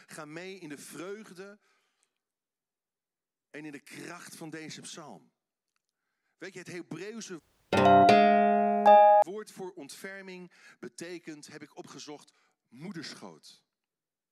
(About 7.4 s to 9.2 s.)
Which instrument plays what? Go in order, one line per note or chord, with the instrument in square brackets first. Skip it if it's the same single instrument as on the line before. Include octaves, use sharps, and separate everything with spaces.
[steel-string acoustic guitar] G2 C3
[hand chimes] F5
[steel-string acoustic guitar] G#3
[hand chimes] D#5 G#5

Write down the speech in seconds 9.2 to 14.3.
woord voor ontferming betekent, heb ik opgezocht, moederschoot.